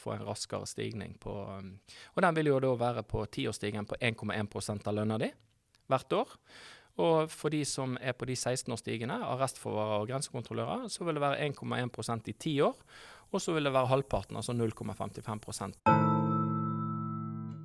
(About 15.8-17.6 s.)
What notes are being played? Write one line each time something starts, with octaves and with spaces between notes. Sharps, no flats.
A2 D#3 E4 C5 A5 E6 G6